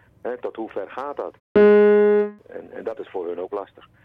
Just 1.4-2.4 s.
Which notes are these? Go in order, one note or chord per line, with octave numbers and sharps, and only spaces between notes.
G#3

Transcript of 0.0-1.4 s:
Hè? Tot hoe ver gaat dat?